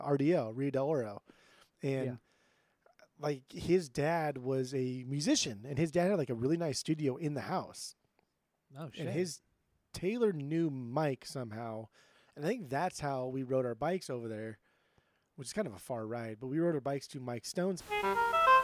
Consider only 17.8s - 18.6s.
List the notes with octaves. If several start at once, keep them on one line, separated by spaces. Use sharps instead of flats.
G#4
G3
A#4
E5
C5